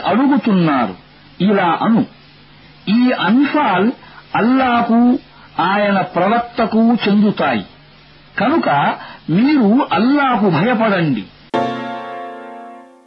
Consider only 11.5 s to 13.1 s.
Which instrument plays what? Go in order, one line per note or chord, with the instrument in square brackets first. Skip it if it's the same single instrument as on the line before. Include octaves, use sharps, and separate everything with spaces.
[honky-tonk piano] A#3 C4 F4 A4 C#5